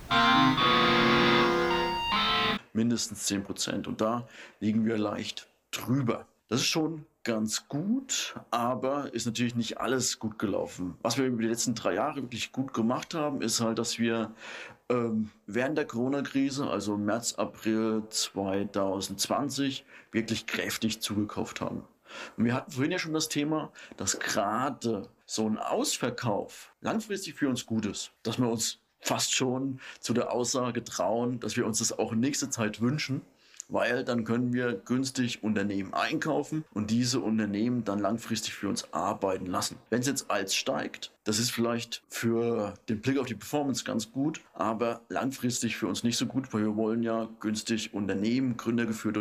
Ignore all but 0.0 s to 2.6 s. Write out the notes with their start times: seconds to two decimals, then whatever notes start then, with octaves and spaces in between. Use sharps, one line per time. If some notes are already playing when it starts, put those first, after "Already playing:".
0.11 C3 A#3 F5 G5
0.34 D#3
0.57 C#3 F3 G#3 A#3 B3
1.71 A#5
2.12 G#3 A4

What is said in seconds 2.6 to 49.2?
mindestens 10%. Und da liegen wir leicht drüber. Das ist schon ganz gut, aber ist natürlich nicht alles gut gelaufen. Was wir über die letzten drei Jahre wirklich gut gemacht haben, ist halt, dass wir ähm, während der Corona-Krise, also März, April 2020, wirklich kräftig zugekauft haben. Und wir hatten vorhin ja schon das Thema, dass gerade so ein Ausverkauf langfristig für uns gut ist, dass wir uns fast schon zu der Aussage trauen, dass wir uns das auch in nächster Zeit wünschen weil dann können wir günstig Unternehmen einkaufen und diese Unternehmen dann langfristig für uns arbeiten lassen. Wenn es jetzt als steigt, das ist vielleicht für den Blick auf die Performance ganz gut, aber langfristig für uns nicht so gut, weil wir wollen ja günstig Unternehmen, gründergeführte